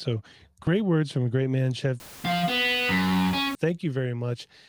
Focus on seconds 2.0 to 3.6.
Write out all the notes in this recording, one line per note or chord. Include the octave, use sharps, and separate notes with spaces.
F3 F5
B3
F#2
C#4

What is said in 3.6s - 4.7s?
Thank you very much.